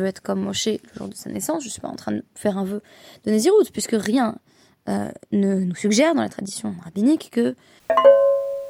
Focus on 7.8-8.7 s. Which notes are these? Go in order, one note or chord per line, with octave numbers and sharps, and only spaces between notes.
E5
C6
C#5